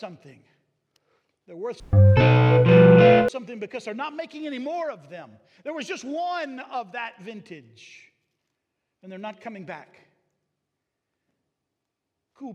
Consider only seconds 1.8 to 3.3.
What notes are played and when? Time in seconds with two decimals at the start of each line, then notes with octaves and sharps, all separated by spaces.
1.93 G2 C5
2.17 B2 D#4 A4
2.49 B4
2.66 F3 G3 B4
2.98 A3 F4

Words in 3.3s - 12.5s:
something because they're not making any more of them. There was just one of that vintage, and they're not coming back. Cool